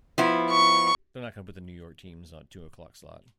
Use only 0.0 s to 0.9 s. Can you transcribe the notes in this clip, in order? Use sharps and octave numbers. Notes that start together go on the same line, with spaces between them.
F3 B3 E4
C#6